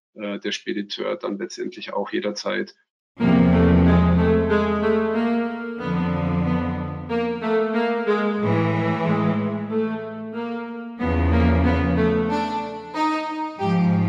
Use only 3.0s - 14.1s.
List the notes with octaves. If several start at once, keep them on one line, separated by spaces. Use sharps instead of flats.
E2 C3 F3 A#3
A3
G#3
A3
G#3
A3
A#3
F2 D3 F3 B3
B3
A#3
A3
A#3
G#3
A2 E3
G#3
A3
A#3
E2 C#3 F3 B3
A#3
B3
A3
D4
D#4
G#2 F3 G4